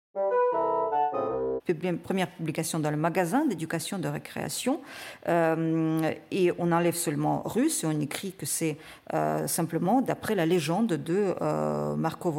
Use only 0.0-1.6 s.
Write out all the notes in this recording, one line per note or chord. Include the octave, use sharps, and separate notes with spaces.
G3
B4
C2 E3 A4 E5 A#5 B5
D3 F#5 A5
A2 C#3 F3 C4 A4 D#6
C2